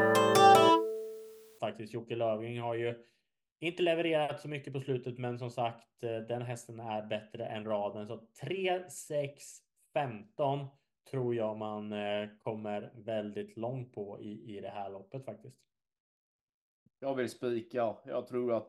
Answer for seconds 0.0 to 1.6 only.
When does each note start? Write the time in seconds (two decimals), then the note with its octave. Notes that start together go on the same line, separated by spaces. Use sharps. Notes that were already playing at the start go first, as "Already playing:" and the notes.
Already playing: A2 G3
0.15 C5
0.35 G4
0.55 E4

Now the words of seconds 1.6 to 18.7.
faktiskt. Jocke Löfving har ju inte levererat så mycket på slutet, men som sagt, eh, den hästen är bättre än raden. Så 3, 6, 15 tror jag man eh, kommer väldigt långt på i, i det här loppet faktiskt. Jag vill spika. Jag tror att